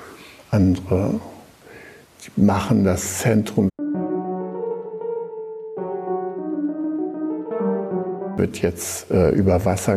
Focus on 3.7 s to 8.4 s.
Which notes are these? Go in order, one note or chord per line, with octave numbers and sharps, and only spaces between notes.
D4
F#3 D#4
F#4
F#4
A4
A#4
A4
A4
A#4
A4
F#3 G4
F#4
D#4
D4
D#4
D#4
F#4
D#4
A4
A#4
A3
G3 A#4
G4
F#3 F#4
F#4
G3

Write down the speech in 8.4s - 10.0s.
wird jetzt äh, über Wasser